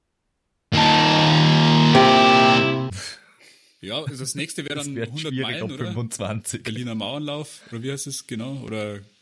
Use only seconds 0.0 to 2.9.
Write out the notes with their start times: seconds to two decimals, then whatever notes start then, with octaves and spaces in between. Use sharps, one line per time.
0.74 D#2 A#2 D#4 A5
1.95 C3 E4 G4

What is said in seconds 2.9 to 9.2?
Ja, ja also das nächste wäre dann wär 100 Meilen, oder? 25. Berliner Mauernlauf, oder wie heißt es genau? Oder,